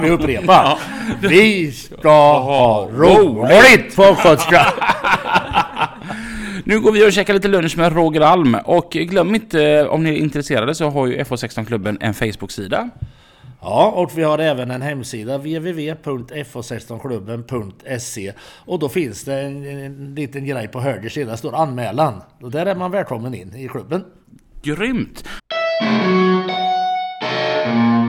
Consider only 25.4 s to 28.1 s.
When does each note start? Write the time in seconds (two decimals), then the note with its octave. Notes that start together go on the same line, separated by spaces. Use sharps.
25.52 E5
25.81 A3 D#4
26.01 F#3
26.49 F#5
27.22 D#4 A4
27.65 A#2